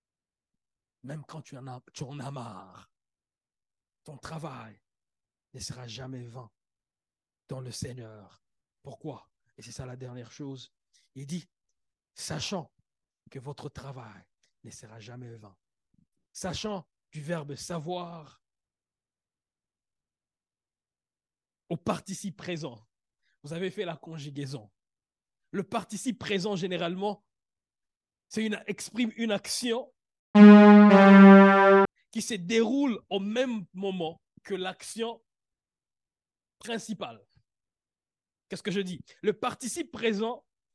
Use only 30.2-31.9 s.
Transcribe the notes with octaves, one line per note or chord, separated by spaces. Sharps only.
G#3
G3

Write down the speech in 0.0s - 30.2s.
Même quand tu en as, tu en as marre. Ton travail ne sera jamais vain dans le Seigneur. Pourquoi? Et c'est ça la dernière chose. Il dit, sachant que votre travail ne sera jamais vain. Sachant du verbe savoir au participe présent. Vous avez fait la conjugaison. Le participe présent, généralement, c'est exprime une action